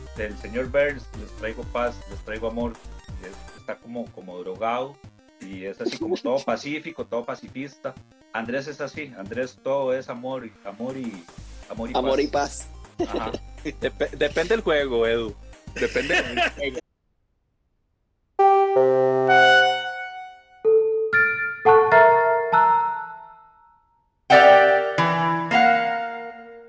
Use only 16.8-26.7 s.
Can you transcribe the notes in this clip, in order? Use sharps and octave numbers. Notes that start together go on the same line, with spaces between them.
G4
C3
F#5
A4
F6 A6 D7
A4 F#5 A5 C#6 F#6
A#4 E5 A#5 F6 A6 C7
A5 A#5 E6 F#6
G4 A#4 D5 E5 F#5 G5
E3
A#3 A#4 F5 F#5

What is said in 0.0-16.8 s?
El señor Burns, les traigo paz, les traigo amor. Es- está como, como drogado y es así como todo pacífico, todo pacifista. Andrés es así. Andrés todo es amor y amor y amor y Amor y paz. paz. Ajá. dep- depende del juego, Edu. Depende del juego.